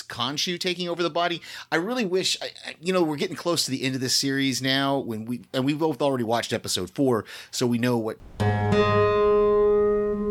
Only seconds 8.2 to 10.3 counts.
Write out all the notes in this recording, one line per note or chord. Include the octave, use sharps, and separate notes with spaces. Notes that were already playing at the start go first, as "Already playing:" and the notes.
G#2
G#3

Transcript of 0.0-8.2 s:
Khonshu taking over the body I really wish I, I- you know we're getting close to the end of this series now when we and we've both already watched episode 4 so we know what